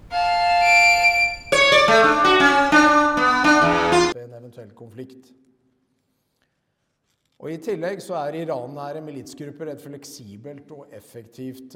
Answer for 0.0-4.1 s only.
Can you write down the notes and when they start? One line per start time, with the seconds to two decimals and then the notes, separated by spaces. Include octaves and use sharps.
0.12 F5 A5
0.63 D7
1.52 C#5
1.72 D5
1.88 A3
2.04 D4
2.25 F#4
2.40 C#4
2.72 D4
3.17 B3
3.44 D4
3.62 E2
3.92 F4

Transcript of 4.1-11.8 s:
ved en eventuell konflikt. Og I tillegg så er Iran-nære militsgrupper et fleksibelt og effektivt